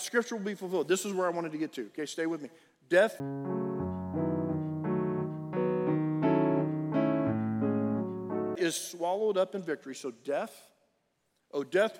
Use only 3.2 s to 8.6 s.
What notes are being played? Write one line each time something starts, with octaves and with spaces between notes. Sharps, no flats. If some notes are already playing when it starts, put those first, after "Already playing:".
Already playing: C#3
F#3
A3
F#2
D#3 F#3 B3 E4
D#3
F#3 A3
D#3
F#3 B3
D#3
F#3 C#4 E4 A4
D#3
A3 C#4 E4
A2
G#3 C#4 G#4
F#3
A3 D#4 F#4 A4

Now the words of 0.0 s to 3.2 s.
scripture will be fulfilled. This is where I wanted to get to. Okay, stay with me. Death